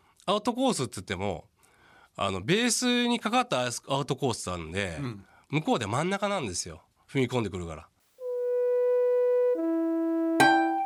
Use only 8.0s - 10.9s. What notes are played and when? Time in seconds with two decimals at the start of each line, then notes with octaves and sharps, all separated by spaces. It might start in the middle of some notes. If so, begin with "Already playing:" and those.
8.21 B4
9.56 E4
10.40 G5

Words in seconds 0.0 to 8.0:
アウトコースって言っても、あの、ベースにかかったアウトコースなんで、向こうで真ん中なんですよ。踏み込んでくるから。